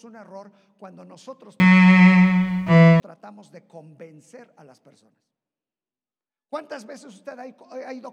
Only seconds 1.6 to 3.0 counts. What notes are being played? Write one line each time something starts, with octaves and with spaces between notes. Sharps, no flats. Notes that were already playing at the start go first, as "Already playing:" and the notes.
Already playing: F#3
E3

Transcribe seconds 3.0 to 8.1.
tratamos de convencer a las personas. ¿Cuántas veces usted ha ido